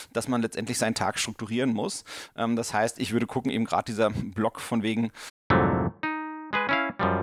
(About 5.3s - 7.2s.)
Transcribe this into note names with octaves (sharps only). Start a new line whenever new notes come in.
C2 F2 G#2 D3 F#3 A3
D#4
G#3 G#4 B4
C#4 E4 F5
F#2 F3 G3